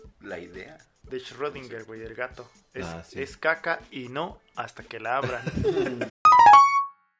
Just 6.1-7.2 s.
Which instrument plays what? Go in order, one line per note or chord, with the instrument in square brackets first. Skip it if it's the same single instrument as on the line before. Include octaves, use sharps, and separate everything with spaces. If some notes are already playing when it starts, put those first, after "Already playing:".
[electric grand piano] D#6
B5
A#5
G#5
C#6